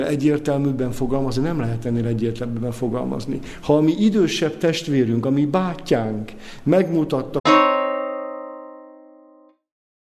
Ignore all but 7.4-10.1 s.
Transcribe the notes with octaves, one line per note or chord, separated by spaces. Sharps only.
C4 D#4 C#5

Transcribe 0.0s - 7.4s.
egyértelműbben fogalmazni? Nem lehet ennél egyértelműbben fogalmazni. Ha a mi idősebb testvérünk, a mi bátyánk megmutatta,